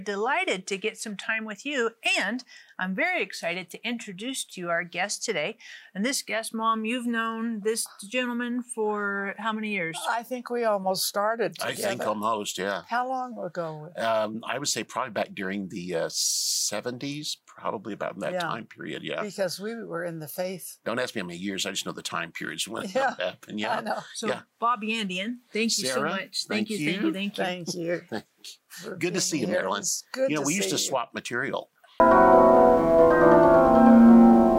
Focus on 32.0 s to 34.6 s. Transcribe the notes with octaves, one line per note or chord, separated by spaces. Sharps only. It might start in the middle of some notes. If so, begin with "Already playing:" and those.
Already playing: C3 E4 A#4
F#3 F#4
B2
C#3
E3
E3 F4
D#4
E3 D4
D4
C3 C#4
C4
C3 A#3
C4
A#2 C4
F#3
A2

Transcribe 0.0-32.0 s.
delighted to get some time with you, and I'm very excited to introduce to you our guest today. And this guest, Mom, you've known this gentleman for how many years? I think we almost started I think almost, yeah. How long ago? Um, I would say probably back during the uh, 70s, probably about that Yeah. time period, yeah. Because we were in the faith. Don't ask me how many years, I just know the time periods when Yeah, it happened, I yeah. know. So, yeah. Bob Yandian, thank you so much. thank Thank, you, thank you. you, thank you. Thank you. Thank for Good to see you, here. Marilyn. It's good You know, to we used see to you. swap material.